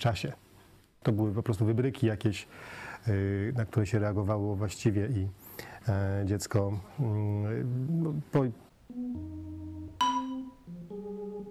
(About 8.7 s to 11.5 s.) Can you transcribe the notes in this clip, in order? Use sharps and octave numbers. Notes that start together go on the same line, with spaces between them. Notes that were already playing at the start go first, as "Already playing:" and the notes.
B3
F2 D#4
C4 B5
F3
G3 G#4